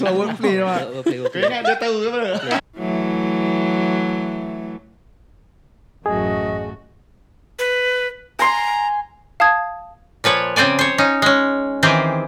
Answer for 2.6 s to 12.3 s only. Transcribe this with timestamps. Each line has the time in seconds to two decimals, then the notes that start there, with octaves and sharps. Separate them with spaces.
2.78 E3 F#3 A3
6.06 A1 F#2 A3 F#4 G#4 D#5
7.59 B4
8.39 G#5 A#5 C6
9.40 F5 A5 D#6 G#6
10.24 A#2 F3 B4 C#5
10.56 C#3 C4 C5 D5 G#5
10.79 C5 C#5
10.98 C#4 D#4
11.22 G#3 C#4
11.83 D#3 E3 C4 G4 G#4 C5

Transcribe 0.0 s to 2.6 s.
Wordplay awak. we'll play, Kau ingat dia tahu ke mana?